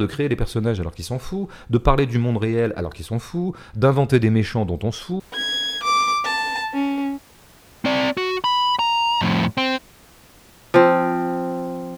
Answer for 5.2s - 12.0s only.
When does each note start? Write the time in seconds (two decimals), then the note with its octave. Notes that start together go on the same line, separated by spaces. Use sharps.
5.34 G#6
5.83 D6
6.24 A5
6.73 C#4
7.85 C4 D5
8.17 F#4
8.44 B5
8.79 A#5
9.21 F2 A2
9.58 C4
10.74 F3 C4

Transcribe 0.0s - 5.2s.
de créer des personnages alors qu'ils s'en fout, de parler du monde réel alors qu'ils s'en fout, d'inventer des méchants dont on se fout.